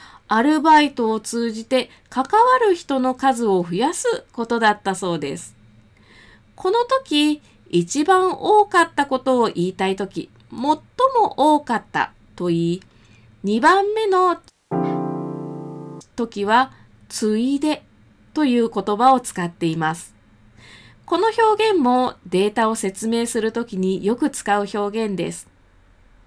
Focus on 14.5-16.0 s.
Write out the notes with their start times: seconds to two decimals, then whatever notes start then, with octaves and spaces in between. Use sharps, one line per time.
14.71 D3 F3 C4 E4 G4